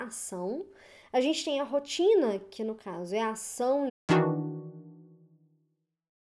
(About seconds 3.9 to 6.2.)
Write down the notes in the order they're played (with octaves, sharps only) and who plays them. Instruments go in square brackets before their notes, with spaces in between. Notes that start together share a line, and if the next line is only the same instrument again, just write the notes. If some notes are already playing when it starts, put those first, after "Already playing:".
[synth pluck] D#3 E3 D4 F#4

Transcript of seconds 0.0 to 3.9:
ação. A gente tem a rotina, que no caso é a ação